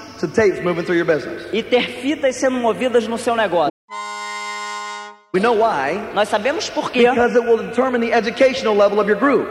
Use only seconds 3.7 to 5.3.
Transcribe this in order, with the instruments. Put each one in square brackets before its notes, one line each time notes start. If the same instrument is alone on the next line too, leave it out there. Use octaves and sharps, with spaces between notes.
[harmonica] G#3 A#5 C6